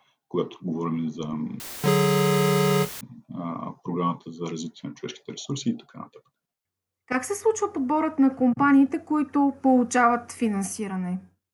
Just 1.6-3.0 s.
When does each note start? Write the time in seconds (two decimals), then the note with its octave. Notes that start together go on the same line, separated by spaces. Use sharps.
1.84 D3 F#3 G#4